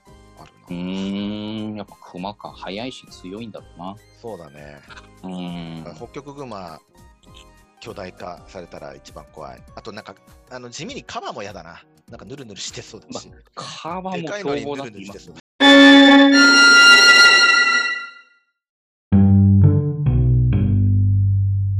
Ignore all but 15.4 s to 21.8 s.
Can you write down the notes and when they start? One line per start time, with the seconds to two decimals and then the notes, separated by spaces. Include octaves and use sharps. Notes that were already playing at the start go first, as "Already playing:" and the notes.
15.61 C#4 A6
16.34 F6 B6
19.12 G2
19.63 D3
20.06 B1
20.52 G1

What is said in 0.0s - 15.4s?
あるな。うーん、やっぱ熊か。速いし強いんだろうな。そうだね。うーん。北極熊、巨大化されたら一番怖い。あとなんか、あの地味にカバも嫌だな。なんかぬるぬるしてそうだし。カバも凶暴だ